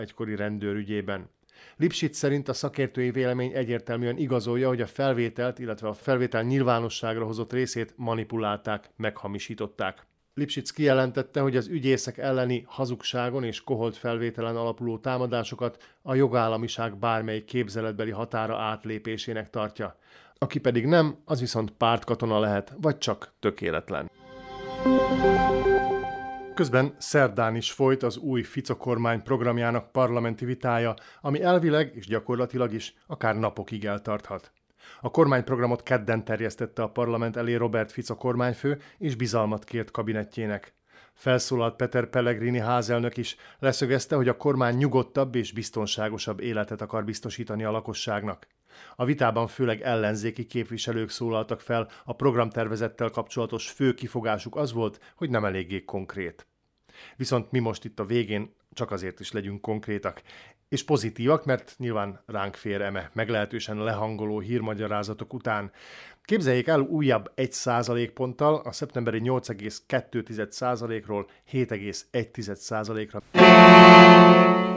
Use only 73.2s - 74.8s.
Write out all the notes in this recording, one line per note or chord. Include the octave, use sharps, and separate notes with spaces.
F3 F#3 A3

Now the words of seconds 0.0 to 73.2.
egykori rendőr ügyében. Lipschitz szerint a szakértői vélemény egyértelműen igazolja, hogy a felvételt, illetve a felvétel nyilvánosságra hozott részét manipulálták, meghamisították. Lipschitz kijelentette, hogy az ügyészek elleni hazugságon és koholt felvételen alapuló támadásokat a jogállamiság bármely képzeletbeli határa átlépésének tartja. Aki pedig nem, az viszont pártkatona lehet, vagy csak tökéletlen. Közben szerdán is folyt az új Fico kormány programjának parlamenti vitája, ami elvileg és gyakorlatilag is akár napokig eltarthat. A kormányprogramot kedden terjesztette a parlament elé Robert Fico kormányfő, és bizalmat kért kabinettjének. Felszólalt Peter Pellegrini házelnök is, leszögezte, hogy a kormány nyugodtabb és biztonságosabb életet akar biztosítani a lakosságnak. A vitában főleg ellenzéki képviselők szólaltak fel, a programtervezettel kapcsolatos fő kifogásuk az volt, hogy nem eléggé konkrét. Viszont mi most itt a végén csak azért is legyünk konkrétak. És pozitívak, mert nyilván ránk fér eme meglehetősen lehangoló hírmagyarázatok után. Képzeljék el újabb 1% ponttal a szeptemberi 8,2%-ról 7,1%-ra